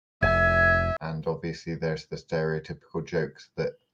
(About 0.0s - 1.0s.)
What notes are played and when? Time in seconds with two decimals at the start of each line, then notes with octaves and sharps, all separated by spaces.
0.22 F1 E5 G#5